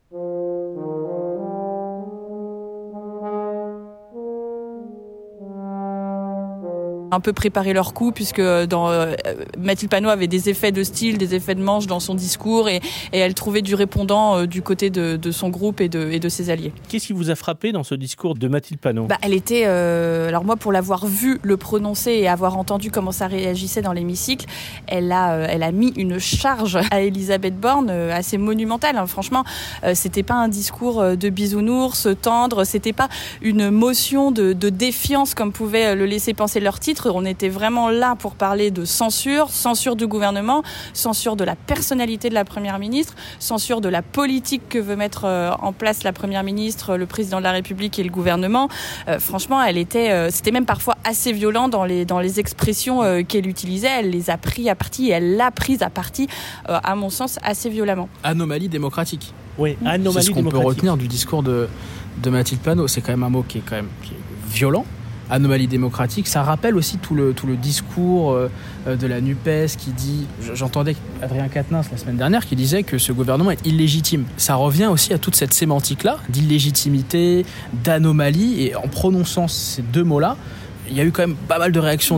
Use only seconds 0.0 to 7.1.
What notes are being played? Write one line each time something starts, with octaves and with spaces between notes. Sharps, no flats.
F3
D#3
F3
G3
G#3
G#3
G#3
G#3
A#3
G#3
G3
F3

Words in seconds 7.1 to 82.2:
un peu préparé leur coup puisque euh, Mathilde Panot avait des effets de style, des effets de manche dans son discours et, elle trouvait du répondant du côté de, son groupe et de, ses alliés. Qui vous a frappé dans ce discours de Mathilde Panot bah, Elle était, euh, alors moi pour l'avoir vu le prononcer et avoir entendu comment ça réagissait dans l'hémicycle, elle a, euh, elle a mis une charge à Elisabeth Borne euh, assez monumentale. Hein. Franchement, c'était pas un discours de bisounours tendre, c'était pas une motion de, de défiance comme pouvait le laisser penser leur titre. On était vraiment là pour parler de censure, censure du gouvernement, censure de la personnalité de la première ministre, censure de la politique que veut mettre en place la première ministre le président de la République et le gouvernement. Euh, franchement, elle était, euh, c'était même parfois assez violent dans les dans les expressions euh, qu'elle utilisait. Elle les a pris à partie et elle l'a prise à partie, à mon sens, assez violemment. Anomalie démocratique. Oui, anomalie C'est ce qu'on peut retenir du discours de de Mathilde Panot. C'est quand même un mot qui est quand même violent anomalie démocratique. Ça rappelle aussi tout le, tout le discours euh, de la NUPES qui dit, j'entendais Adrien Quatennens la semaine dernière qui disait que ce gouvernement est illégitime. Ça revient aussi à toute cette sémantique-là d'illégitimité, d'anomalie, et en prononçant ces deux mots-là, il y a eu quand même pas mal de réactions